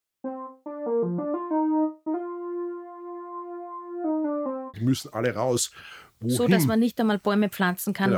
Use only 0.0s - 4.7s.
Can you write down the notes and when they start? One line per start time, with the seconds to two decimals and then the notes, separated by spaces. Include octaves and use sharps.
0.24 C4
0.66 D4
0.86 A#3
1.03 F3
1.18 D4
1.34 F4
1.51 D#4
2.06 D#4
2.14 F4
4.04 D#4
4.24 D4
4.46 C4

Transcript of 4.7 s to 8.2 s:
Die müssen alle raus. Wohin? So, dass man nicht einmal Bäume pflanzen kann, ja.